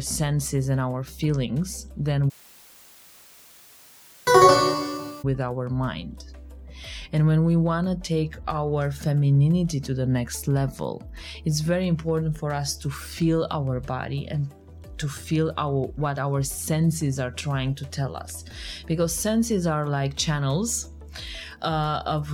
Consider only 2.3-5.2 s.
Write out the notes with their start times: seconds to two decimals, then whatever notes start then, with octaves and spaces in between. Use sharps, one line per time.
4.27 B4
4.34 F#4
4.42 C#5
4.49 D4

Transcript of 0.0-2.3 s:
senses and our feelings than